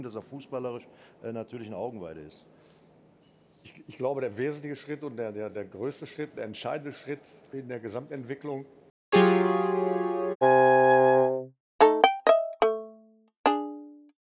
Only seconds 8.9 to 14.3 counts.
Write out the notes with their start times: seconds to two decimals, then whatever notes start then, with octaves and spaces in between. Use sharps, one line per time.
9.12 F#3 F4 G4 G#4 C#5
10.41 C3 G#5
11.81 A3 D#4 A4
12.04 G5
12.27 D#5 E5
12.62 A3
13.46 D4 G#4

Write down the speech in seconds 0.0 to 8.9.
dass er fußballerisch äh, natürlich eine Augenweide ist. Ich, ich, glaube, der wesentliche Schritt und der, der, der größte Schritt, der entscheidende Schritt in der Gesamtentwicklung